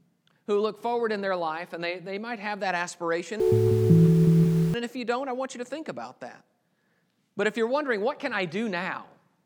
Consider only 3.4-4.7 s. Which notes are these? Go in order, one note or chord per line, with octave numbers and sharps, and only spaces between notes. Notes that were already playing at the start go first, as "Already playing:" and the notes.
Already playing: F#4 A4
A2
A2
E3
E3
E3
E3